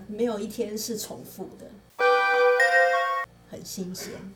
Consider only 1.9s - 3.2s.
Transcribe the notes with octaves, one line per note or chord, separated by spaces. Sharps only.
B4 G5 D6 G6
C5 F5 A#6
C#6